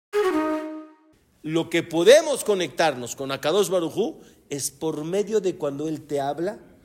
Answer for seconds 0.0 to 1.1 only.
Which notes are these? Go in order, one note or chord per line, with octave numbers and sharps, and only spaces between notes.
G#4
F#4
D#4